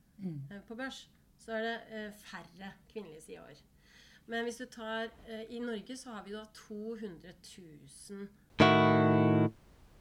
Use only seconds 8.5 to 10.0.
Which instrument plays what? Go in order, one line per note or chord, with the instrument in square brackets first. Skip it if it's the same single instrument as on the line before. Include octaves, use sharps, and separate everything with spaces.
[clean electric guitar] A2 D#3 E4 F#4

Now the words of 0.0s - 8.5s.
mm. på børs, så er det eh, færre kvinnelige CEO-er. Men hvis du tar eh, I Norge så har vi da 200 000